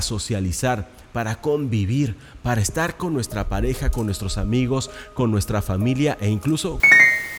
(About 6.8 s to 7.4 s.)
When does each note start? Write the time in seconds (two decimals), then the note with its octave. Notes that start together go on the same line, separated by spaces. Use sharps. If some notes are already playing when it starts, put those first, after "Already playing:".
6.83 C#7
6.91 A#6
6.99 C7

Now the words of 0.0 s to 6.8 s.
socializar, para convivir, para estar con nuestra pareja, con nuestros amigos, con nuestra familia e incluso